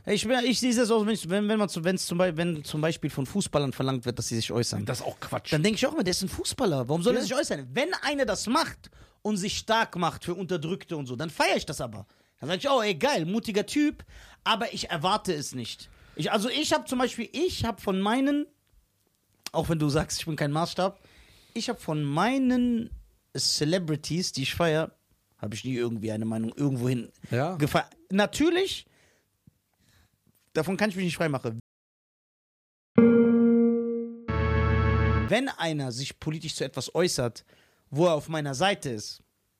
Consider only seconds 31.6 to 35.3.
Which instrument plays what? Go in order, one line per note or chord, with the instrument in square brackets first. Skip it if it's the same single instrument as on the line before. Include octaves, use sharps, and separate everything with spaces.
[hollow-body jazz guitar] A#3
[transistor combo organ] D#2 A2 A3 C#5